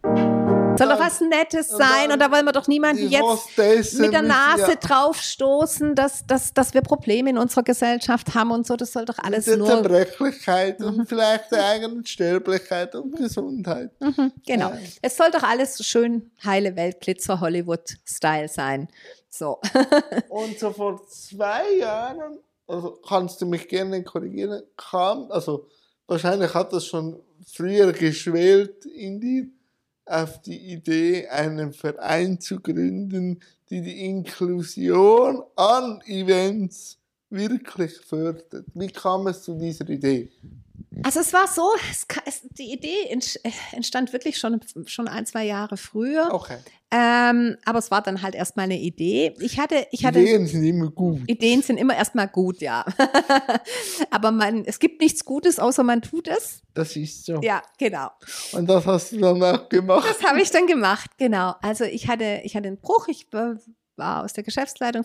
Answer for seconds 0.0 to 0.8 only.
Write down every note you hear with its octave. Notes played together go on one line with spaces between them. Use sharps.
A#2 G3 A#3 D#4 G4
A#2 G3 A#3 D#4 G4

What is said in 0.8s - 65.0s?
soll doch dann- was Nettes sein. Und da wollen wir doch niemanden jetzt mit der Nase ja- draufstoßen, dass, dass, dass wir Probleme in unserer Gesellschaft haben und so. Das soll doch alles der nur. Zerbrechlichkeit und vielleicht der eigenen Sterblichkeit und Gesundheit. Mhm, genau. Ja. Es soll doch alles schön heile Welt, Glitzer, Hollywood-Style sein. So. Und so vor zwei Jahren, also kannst du mich gerne korrigieren, kam, also wahrscheinlich hat das schon früher geschwelt in dir, auf die Idee, einen Verein zu gründen, die die Inklusion an Events wirklich fördert. Wie kam es zu dieser Idee? Also es war so, es, es, die Idee äh, entstand wirklich schon, schon ein, zwei Jahre früher. Okay. Ähm, aber es war dann halt erstmal eine Idee. Ich hatte, ich hatte. Ideen sind immer gut. Ideen sind immer erstmal gut, ja. aber man, es gibt nichts Gutes, außer man tut es. Das ist so. Ja, genau. Und das hast du dann auch gemacht. Das habe ich dann gemacht, genau. Also ich hatte, ich hatte einen Bruch, ich war, aus der Geschäftsleitung